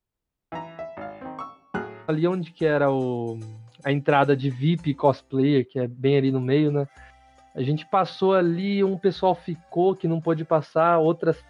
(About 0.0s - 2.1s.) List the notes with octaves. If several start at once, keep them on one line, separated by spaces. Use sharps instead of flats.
E3 E5 A#5
E5
G#1 F5
D#3 C4
C#6 E6
A2 F#3 G#4 F6 F#6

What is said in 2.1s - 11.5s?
ali onde que era o, a entrada de VIP cosplayer, que é bem ali no meio, né? A gente passou ali, um pessoal ficou que não pôde passar, outras